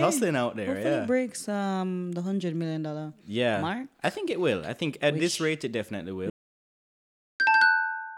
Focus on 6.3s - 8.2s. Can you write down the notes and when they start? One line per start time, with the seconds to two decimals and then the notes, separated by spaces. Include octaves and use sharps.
7.40 G6
7.47 A5
7.54 G6
7.61 F#6